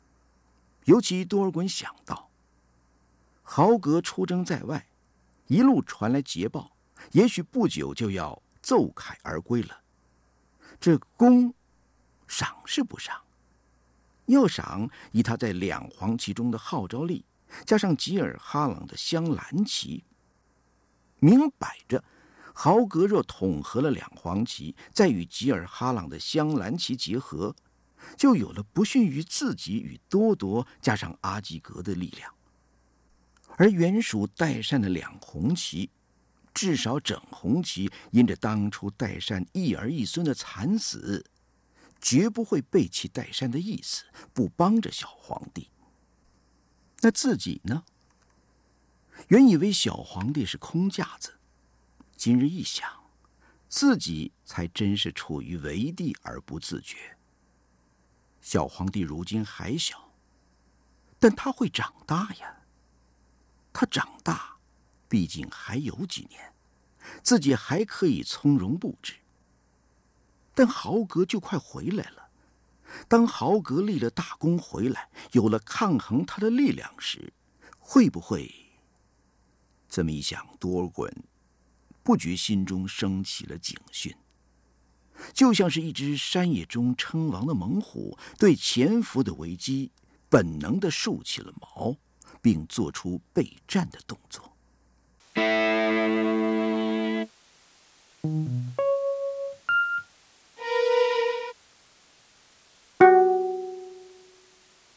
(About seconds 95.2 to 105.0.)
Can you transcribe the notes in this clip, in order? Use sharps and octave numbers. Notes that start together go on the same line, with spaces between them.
A3 E4
D#3
B2
C#5
F6
A#4 B4
F#4 G4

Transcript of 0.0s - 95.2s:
尤其多尔衮想到，豪格出征在外，一路传来捷报。也许不久就要奏凯而归了，这功赏是不赏？要赏，以他在两黄旗中的号召力，加上吉尔哈朗的镶蓝旗，明摆着，豪格若统合了两黄旗，再与吉尔哈朗的镶蓝旗结合，就有了不逊于自己与多铎加上阿基格的力量。而原属代善的两红旗，至少整红旗因着当初代善一儿一孙的惨死，绝不会背弃代山的意思，不帮着小皇帝。那自己呢？原以为小皇帝是空架子，今日一想，自己才真是处于为帝而不自觉。小皇帝如今还小，但他会长大呀。他长大，毕竟还有几年，自己还可以从容布置。但豪格就快回来了。当豪格立了大功回来，有了抗衡他的力量时，会不会？这么一想，多尔衮不觉心中升起了警讯，就像是一只山野中称王的猛虎，对潜伏的危机本能的竖起了毛。并做出备战的动作。